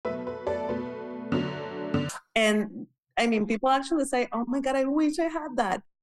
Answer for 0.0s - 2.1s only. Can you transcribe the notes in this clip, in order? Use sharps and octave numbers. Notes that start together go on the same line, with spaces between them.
B2 F#3 A3 B4 E5
B4
A4 D5
B2 A3 B4
D3 F#3 A3
D3